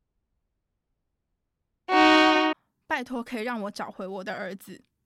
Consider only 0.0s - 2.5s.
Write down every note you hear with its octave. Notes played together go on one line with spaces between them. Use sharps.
D#4 F#4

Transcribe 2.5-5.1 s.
：“拜托，可以让我找回我的儿子。”